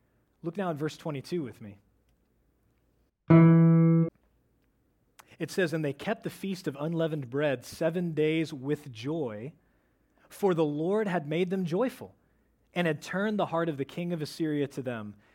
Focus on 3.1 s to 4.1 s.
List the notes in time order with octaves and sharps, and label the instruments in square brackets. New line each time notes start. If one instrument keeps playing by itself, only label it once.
[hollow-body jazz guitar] E3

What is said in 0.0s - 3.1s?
Look now at verse 22 with me